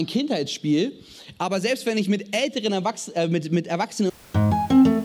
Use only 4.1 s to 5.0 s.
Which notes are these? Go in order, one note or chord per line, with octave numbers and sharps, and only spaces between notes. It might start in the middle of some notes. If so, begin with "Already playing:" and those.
G#2
G#5
C4
A3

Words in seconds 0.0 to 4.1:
ein Kindheitsspiel, aber selbst wenn ich mit älteren Erwachs äh, mit, mit Erwachsenen